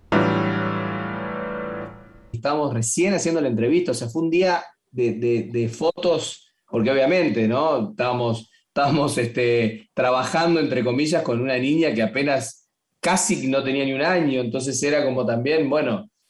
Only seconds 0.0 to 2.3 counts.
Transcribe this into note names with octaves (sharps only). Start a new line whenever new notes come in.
A2 E3 F#3 G3 D4 F4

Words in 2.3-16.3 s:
estábamos recién haciendo la entrevista. O sea, fue un día de, de fotos porque obviamente, ¿no? Estábamos, estábamos este, trabajando, entre comillas, con una niña que apenas casi no tenía ni un año, entonces era como también, bueno,